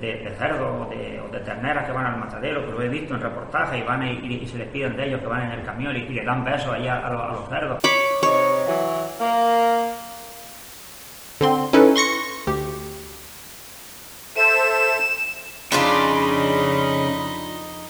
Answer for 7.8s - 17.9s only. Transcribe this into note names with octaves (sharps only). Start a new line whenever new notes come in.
C#5 B5 D6
C3 D#4 C#5
E3 F#3
A#3 A#4 F5
D3 C4 C6
C#4 D#4 E4 A4 B4
C6 C#6 A#6 C#7
D2 G4
A4 C5 E5 E7
F2 C#3 D4 D#4 F4 D5 D#5 B5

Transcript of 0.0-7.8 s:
de, de cerdos o de, terneras que van al matadero, que lo he visto en reportajes y van y, y- y se les piden de ellos que van en el camión y, y le dan besos ahí a, a los, a los cerdos.